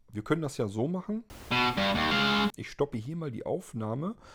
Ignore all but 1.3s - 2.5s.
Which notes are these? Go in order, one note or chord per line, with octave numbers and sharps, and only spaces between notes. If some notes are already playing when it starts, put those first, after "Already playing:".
B2
G2
D#2
G#3 F5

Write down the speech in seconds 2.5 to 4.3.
Ich stoppe hier mal die Aufnahme